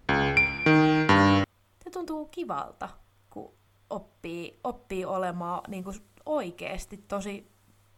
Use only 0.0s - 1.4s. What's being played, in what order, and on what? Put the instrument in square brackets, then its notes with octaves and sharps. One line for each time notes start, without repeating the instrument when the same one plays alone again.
[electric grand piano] C#2
D7
D#3
G2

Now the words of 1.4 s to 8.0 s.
se tuntuu kivalta, kun oppii, oppii olemaan niinku oikeasti tosi